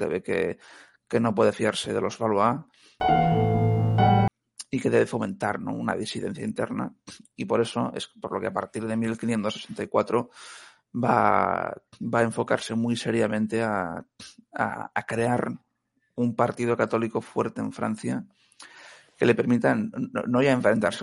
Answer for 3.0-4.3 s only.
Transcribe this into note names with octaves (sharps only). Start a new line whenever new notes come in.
F#5
E3 F5
A2
A2
A2
G3 F#5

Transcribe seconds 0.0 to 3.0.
que ve que, que no puede fiarse de los Valois